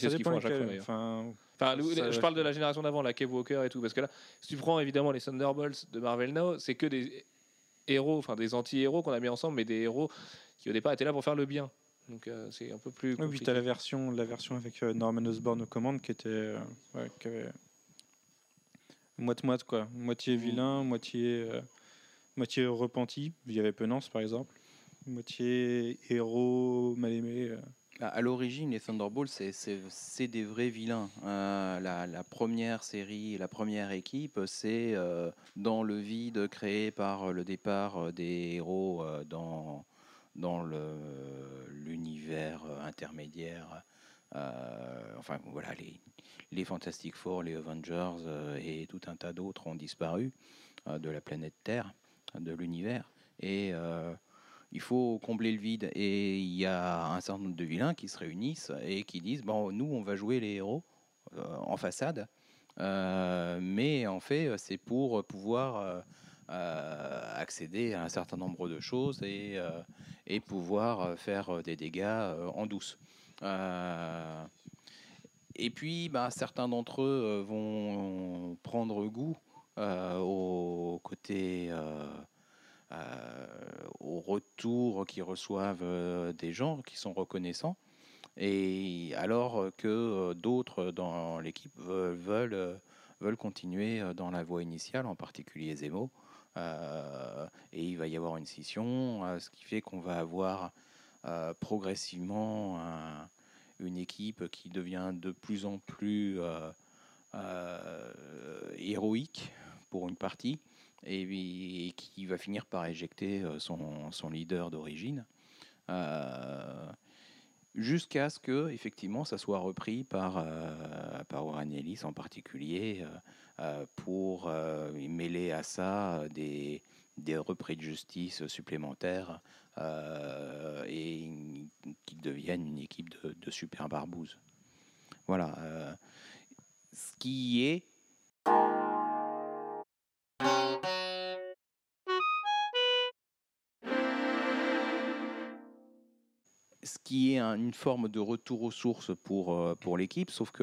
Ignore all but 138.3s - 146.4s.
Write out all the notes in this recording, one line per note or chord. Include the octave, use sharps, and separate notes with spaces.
D#3 G#3 A#3 F4
C3 C#4
F#3
F#4
D#6
G#5
B4
A#3 C4 D4 E4